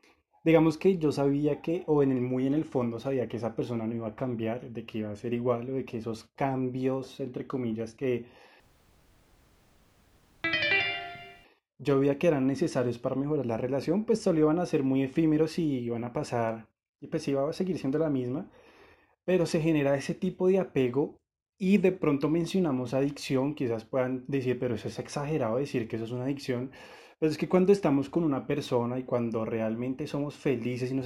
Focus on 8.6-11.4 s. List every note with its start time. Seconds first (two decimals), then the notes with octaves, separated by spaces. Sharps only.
10.44 E4
10.53 D#5
10.62 D5
10.71 G4
10.80 F5